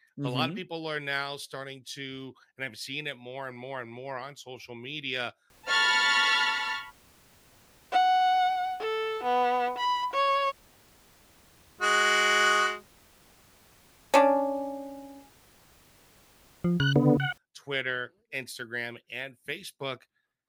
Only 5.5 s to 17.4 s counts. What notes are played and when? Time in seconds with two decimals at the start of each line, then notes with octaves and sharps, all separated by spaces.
5.68 A5 B5 C#6 F6 A6 A#6
7.92 F#5
8.80 A4
9.23 B3
9.78 B5
10.13 C#5
11.81 G#3 F#4
14.14 C#4 D4
16.64 F3
16.80 C#3 F#6
16.96 D3 B3
17.20 F#5